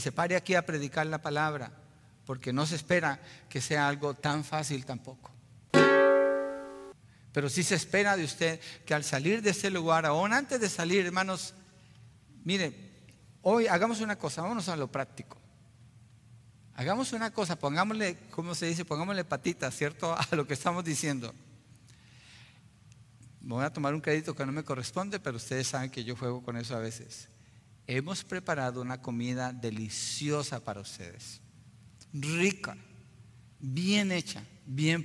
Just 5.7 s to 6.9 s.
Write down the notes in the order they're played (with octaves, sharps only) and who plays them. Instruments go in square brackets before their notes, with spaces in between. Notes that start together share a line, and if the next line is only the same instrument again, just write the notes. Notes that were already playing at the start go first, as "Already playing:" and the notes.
[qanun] C#4 G4 A4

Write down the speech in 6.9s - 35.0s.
Pero sí se espera de usted que al salir de ese lugar, aún antes de salir, hermanos, mire, hoy hagamos una cosa, vámonos a lo práctico. Hagamos una cosa, pongámosle, ¿cómo se dice? Pongámosle patitas, ¿cierto? A lo que estamos diciendo. Voy a tomar un crédito que no me corresponde, pero ustedes saben que yo juego con eso a veces. Hemos preparado una comida deliciosa para ustedes. Rica, bien hecha, bien